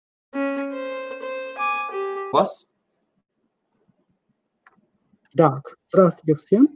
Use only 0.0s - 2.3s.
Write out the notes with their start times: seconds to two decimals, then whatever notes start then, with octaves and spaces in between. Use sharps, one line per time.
0.34 C#4
0.72 C5
1.22 C5
1.58 G#5 D6
1.91 G4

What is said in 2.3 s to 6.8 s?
вас. Так, здравствуйте всем.